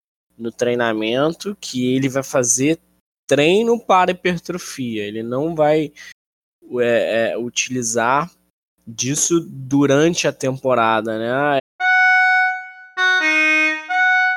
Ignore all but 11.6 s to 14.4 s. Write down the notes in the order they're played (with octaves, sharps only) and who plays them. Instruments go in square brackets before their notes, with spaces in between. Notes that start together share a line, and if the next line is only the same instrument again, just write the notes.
[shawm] F#5
F#4
D#4
F#5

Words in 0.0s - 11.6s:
no treinamento que ele vai fazer treino para hipertrofia. Ele não vai é, é, utilizar disso durante a temporada, né?